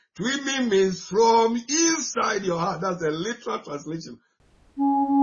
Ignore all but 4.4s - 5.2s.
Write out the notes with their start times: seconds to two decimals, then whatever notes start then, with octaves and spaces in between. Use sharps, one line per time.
4.77 C#4
5.07 C#4